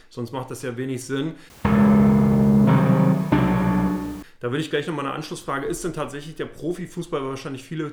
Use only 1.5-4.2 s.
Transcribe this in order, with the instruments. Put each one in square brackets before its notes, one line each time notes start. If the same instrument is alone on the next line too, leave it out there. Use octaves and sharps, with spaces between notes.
[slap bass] E1 C#2 G2
C3 D#3 F#3 G3
C2 B2 F#3 D4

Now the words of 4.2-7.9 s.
Da will ich gleich nochmal eine Anschlussfrage, ist denn tatsächlich der Profifußball, weil wahrscheinlich viele